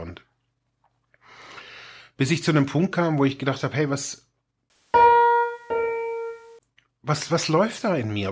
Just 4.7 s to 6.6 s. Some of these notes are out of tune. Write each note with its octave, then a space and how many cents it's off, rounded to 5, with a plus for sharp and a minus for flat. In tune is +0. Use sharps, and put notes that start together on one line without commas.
A#4 +25
A#4 -25